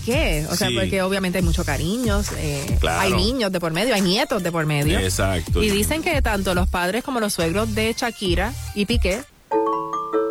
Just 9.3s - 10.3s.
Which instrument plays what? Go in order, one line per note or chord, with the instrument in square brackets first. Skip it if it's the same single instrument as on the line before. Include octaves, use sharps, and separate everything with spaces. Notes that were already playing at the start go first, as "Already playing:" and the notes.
[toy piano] E4 A4 C#5 A5
C#6
B5
D6
E4 A4 C#5 E6